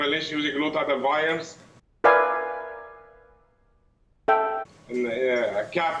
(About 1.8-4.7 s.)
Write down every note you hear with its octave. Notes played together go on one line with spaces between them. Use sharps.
A#4 B4 D5 E5 F5 G#5
A4 E5 G5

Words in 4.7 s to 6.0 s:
and uh, a cap